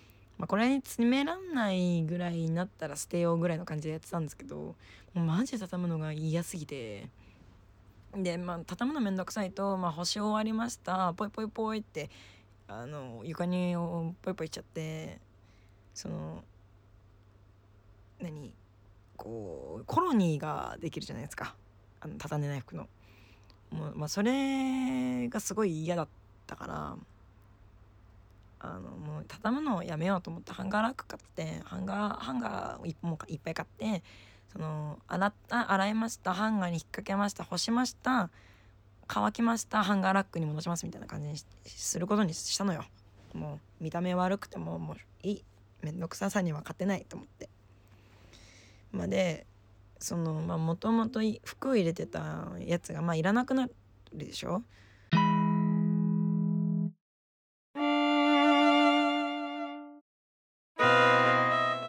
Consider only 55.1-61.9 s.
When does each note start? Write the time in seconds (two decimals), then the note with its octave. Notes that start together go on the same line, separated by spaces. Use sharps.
55.13 E3 G#3 B5
57.77 D4 F5
60.79 B2 C4 E4 B4 D#5 F5
61.50 E5